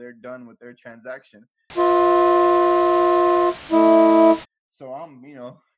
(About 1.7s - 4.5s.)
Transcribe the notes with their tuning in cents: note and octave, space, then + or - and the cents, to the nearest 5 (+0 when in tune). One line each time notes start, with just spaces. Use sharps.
F4 +15 B4 +5 E5 -40
A3 +0 E4 -5 D#5 +0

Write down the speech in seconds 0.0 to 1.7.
they're done with their transaction.